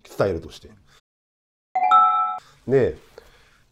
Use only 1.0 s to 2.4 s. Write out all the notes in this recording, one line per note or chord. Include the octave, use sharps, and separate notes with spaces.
F#5
G#5
E6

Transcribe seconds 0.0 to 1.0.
スタイルとして。